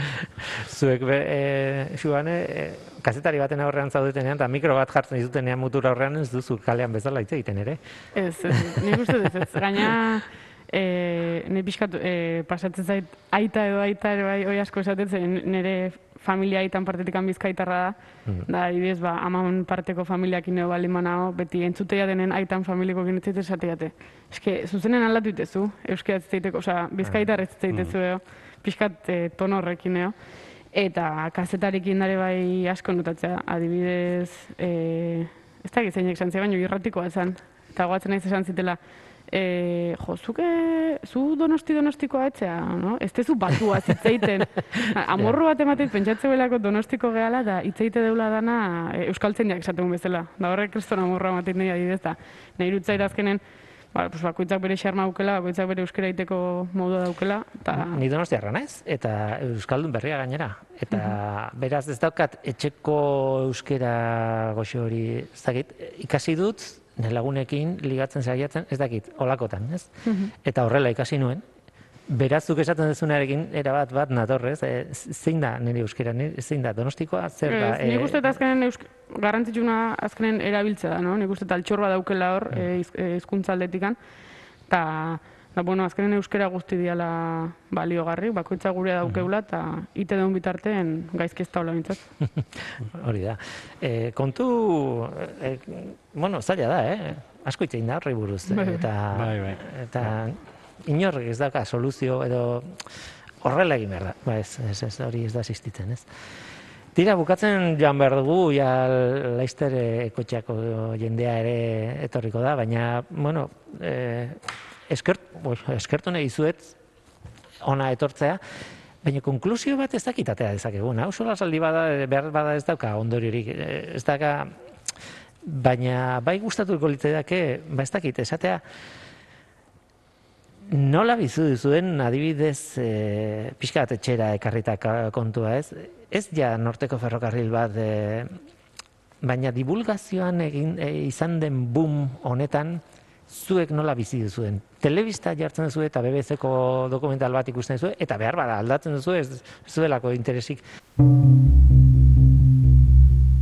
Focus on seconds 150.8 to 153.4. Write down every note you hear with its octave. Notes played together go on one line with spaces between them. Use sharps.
C3 D4
C3
C2
C3
C2
C3
C3
C2
C2
C2